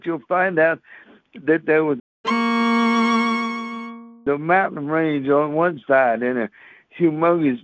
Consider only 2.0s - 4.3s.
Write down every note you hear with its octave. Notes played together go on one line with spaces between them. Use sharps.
A#3 C#6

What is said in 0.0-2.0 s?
you'll find out that there was